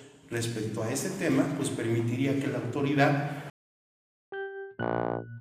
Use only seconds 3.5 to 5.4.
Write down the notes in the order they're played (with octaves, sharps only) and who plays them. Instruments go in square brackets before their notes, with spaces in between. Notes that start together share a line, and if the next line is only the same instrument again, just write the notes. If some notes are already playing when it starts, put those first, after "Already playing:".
[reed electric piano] G4 G6
[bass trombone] A#1 [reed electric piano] A#2 F#6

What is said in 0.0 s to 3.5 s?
respecto a ese tema, pues permitiría que la autoridad